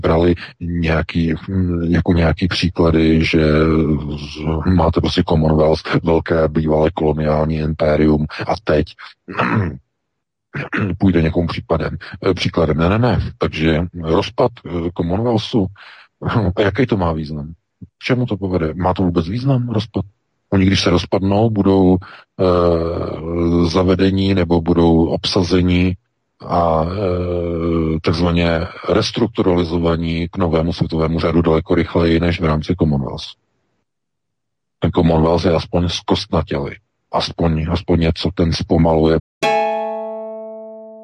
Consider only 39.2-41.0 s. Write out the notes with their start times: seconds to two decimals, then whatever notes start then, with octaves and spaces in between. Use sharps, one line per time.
39.43 A3 G#5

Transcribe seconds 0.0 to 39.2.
brali nějaký, jako nějaký příklady, že máte prostě Commonwealth, velké bývalé koloniální impérium a teď půjde někomu případem, příkladem. Ne, ne, ne. Takže rozpad Commonwealthu a jaký to má význam? K čemu to povede? Má to vůbec význam rozpad? Oni, když se rozpadnou, budou e, zavedení nebo budou obsazení a e, takzvaně restrukturalizovaní k novému světovému řádu daleko rychleji než v rámci Commonwealth. Ten Commonwealth je aspoň zkostnatělý aspoň, aspoň něco, ten zpomaluje